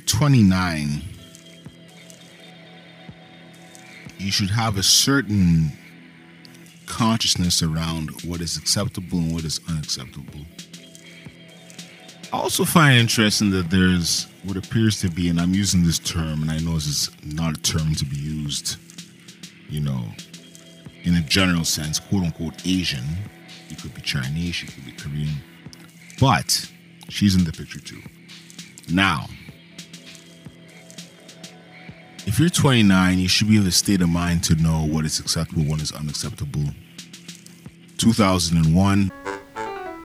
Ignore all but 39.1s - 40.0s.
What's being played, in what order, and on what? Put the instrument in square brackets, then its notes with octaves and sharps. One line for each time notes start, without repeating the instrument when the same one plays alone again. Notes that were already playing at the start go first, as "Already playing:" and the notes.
Already playing: [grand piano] C#4
[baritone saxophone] G2
[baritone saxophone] A2 [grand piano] A4
[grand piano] G4
F#4
E4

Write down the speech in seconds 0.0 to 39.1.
29, you should have a certain consciousness around what is acceptable and what is unacceptable. I also find interesting that there's what appears to be, and I'm using this term, and I know this is not a term to be used, you know, in a general sense, quote unquote Asian. You could be Chinese, you could be Korean, but she's in the picture too. Now, if you're 29, you should be in a state of mind to know what is acceptable, what is unacceptable. 2001,